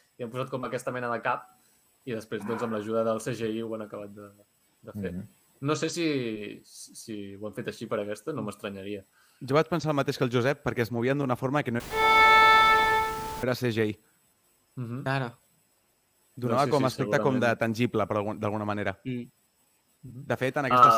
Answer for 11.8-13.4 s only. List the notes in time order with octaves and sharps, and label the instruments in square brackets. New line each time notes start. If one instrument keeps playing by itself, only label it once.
[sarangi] A4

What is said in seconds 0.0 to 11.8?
i han posat com aquesta mena de cap i després, doncs, amb l'ajuda del CGI ho han acabat de, de fer. Mhm. No sé si, si ho han fet així per aquesta, no m'estranyaria. Jo vaig pensar el mateix que el Josep perquè es movien d'una forma que no